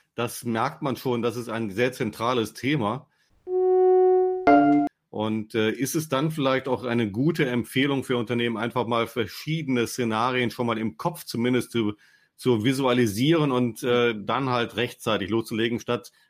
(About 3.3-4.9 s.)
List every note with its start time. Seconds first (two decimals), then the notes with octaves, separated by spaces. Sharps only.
3.48 F#4
4.47 D3 F5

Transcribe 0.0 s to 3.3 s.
das merkt man schon, das ist ein sehr zentrales Thema.